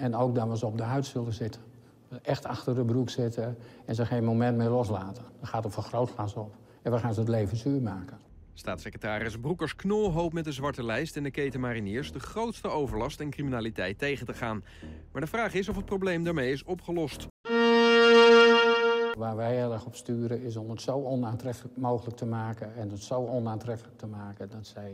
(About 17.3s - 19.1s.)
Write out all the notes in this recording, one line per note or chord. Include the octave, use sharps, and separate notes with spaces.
A#3 A#4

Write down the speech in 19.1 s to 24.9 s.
Waar wij heel erg op sturen is om het zo onaantrekkelijk mogelijk te maken... en het zo onaantrekkelijk te maken dat zij...